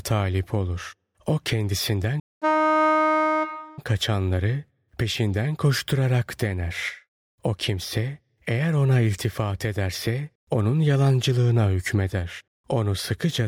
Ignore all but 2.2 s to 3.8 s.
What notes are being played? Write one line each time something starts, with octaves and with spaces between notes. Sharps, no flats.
D#4